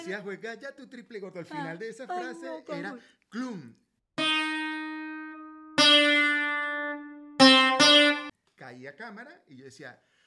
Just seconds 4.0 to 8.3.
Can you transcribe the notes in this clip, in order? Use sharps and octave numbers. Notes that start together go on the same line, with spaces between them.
D#4
D4
C4
D4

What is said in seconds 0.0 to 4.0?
decía juega ya tu triple gordo, al final Ah, de esa ay, frase era clum.